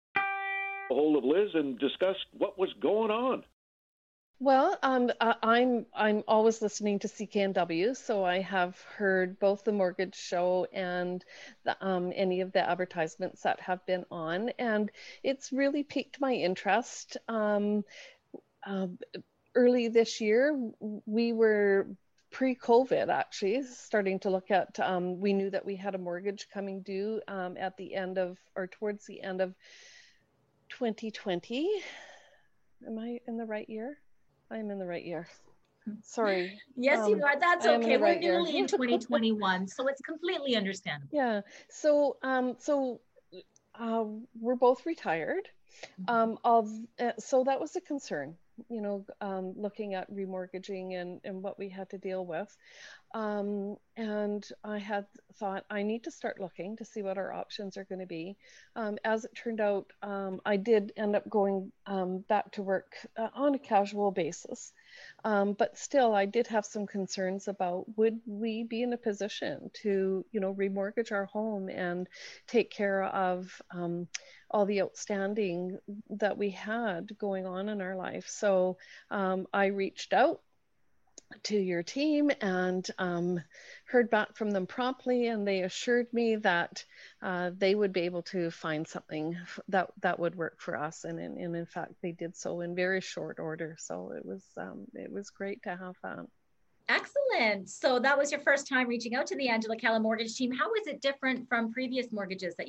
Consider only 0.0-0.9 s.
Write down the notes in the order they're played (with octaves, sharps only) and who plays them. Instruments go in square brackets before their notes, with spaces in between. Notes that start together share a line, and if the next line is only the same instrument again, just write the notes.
[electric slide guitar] G4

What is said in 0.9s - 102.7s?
hold of Liz and discussed what was going on. Well, um, I'm I'm always listening to CKNW, so I have heard both the mortgage show and the, um, any of the advertisements that have been on, and it's really piqued my interest. Um, uh, early this year, we were pre-COVID, actually, starting to look at. Um, we knew that we had a mortgage coming due um, at the end of, or towards the end of 2020. Am I in the right year? I am in the right year. Sorry. yes, um, you are. That's okay. We're nearly in 2021, so it's completely understandable. Yeah. So, um, so uh, we're both retired. Mm-hmm. Um, of uh, so that was a concern you know, um, looking at remortgaging and, and what we had to deal with. Um, and I had thought I need to start looking to see what our options are going to be. Um, as it turned out, um, I did end up going um, back to work uh, on a casual basis. Um, but still, I did have some concerns about would we be in a position to, you know, remortgage our home and take care of um, all the outstanding that we had going on in our life. So um, I reached out to your team and um, heard back from them promptly, and they assured me that uh, they would be able to find something that that would work for us. And in, and in fact, they did so in very short order. So it was um, it was great to have that. Excellent. So that was your first time reaching out to the Angela Calla mortgage team. How was it different from previous mortgages that